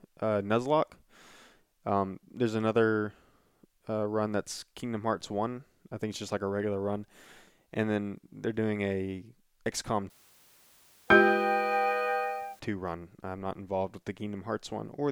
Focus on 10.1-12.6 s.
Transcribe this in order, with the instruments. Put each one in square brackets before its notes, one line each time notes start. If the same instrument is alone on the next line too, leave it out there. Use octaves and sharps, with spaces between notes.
[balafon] G#3 F4 G4 [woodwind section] B4 D#5 G5 [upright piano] G6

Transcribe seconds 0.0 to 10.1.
uh, Nuzlocke. Um, there's another uh, run that's Kingdom Hearts 1. I think it's just like a regular run. And then they're doing a XCOM